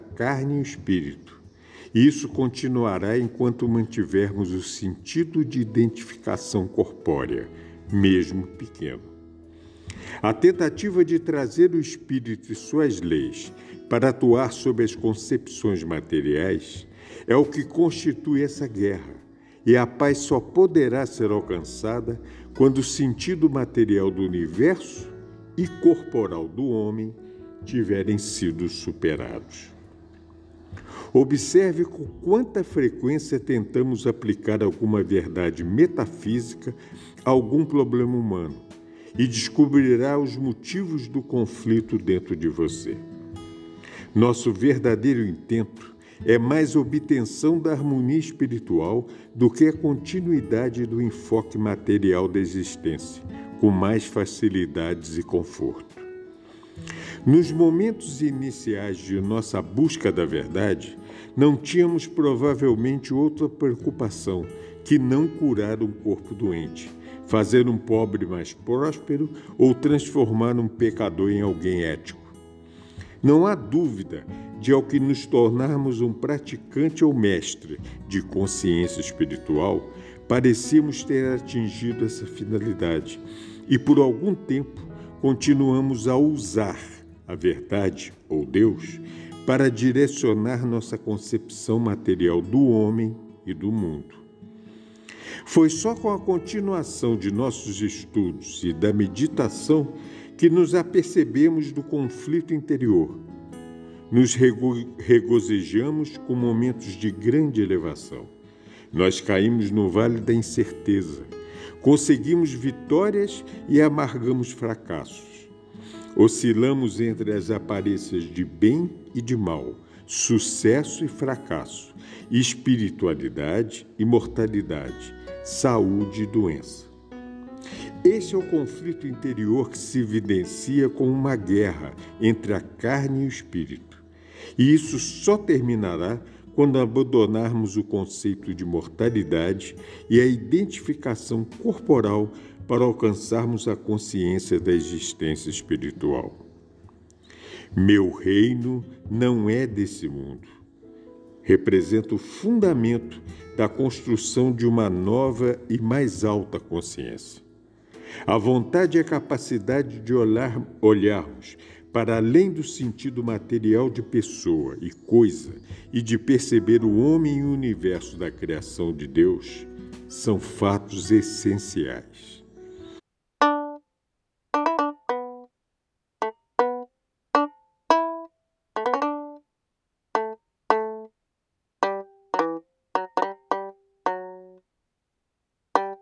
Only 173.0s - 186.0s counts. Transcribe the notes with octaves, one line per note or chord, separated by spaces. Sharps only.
D4
D4
E4
D4
B3
A3
B3
D4
E4
A3
B3
C#4
D4
A3
A3
G3
F#3
E3
F#3
F#3
G3
G3
F#3
G3